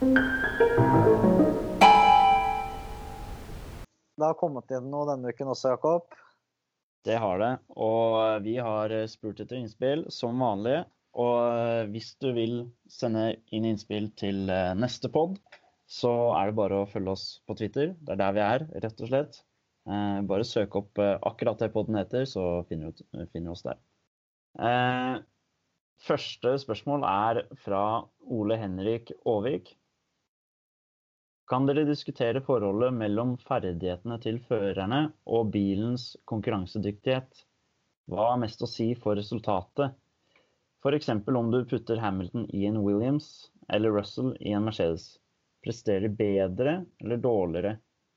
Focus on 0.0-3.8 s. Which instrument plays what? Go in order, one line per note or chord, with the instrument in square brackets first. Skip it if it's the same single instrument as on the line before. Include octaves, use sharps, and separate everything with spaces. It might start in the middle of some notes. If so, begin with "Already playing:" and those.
[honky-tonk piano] C4
G6
G#6
A#4
C2
A1
A3
F#3
D#4
[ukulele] A4 G5 G#5 B5